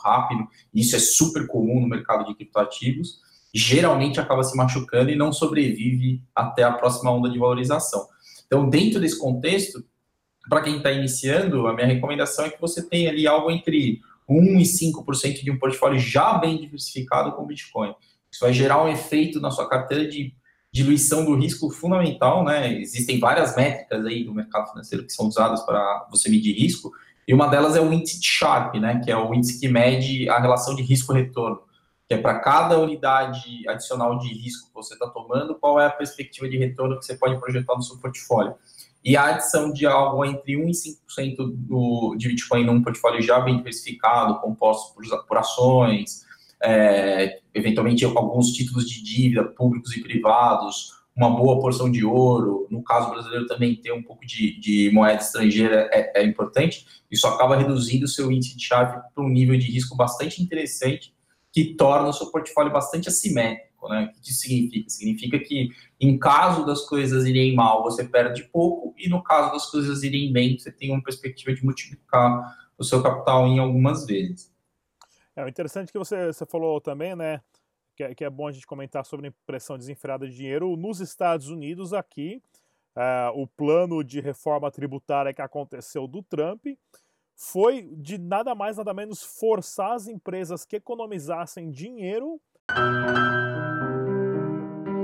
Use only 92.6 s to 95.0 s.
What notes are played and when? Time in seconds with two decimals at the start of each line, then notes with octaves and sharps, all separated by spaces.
92.69 F#6
92.76 B2 E6 G6
93.03 B2
93.08 F#6
93.15 E6 G6
93.28 B2
93.55 D#3
93.81 C3
94.07 G3
94.33 D#3
94.59 D#3
94.86 G3